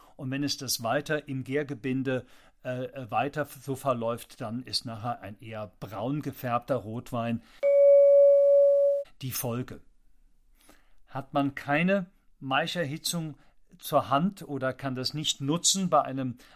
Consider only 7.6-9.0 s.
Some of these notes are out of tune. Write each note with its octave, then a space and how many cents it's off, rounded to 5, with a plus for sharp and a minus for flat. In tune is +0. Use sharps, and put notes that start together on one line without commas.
C#5 +30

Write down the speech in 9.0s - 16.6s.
die Folge. Hat man keine Maischerhitzung zur Hand oder kann das nicht nutzen bei einem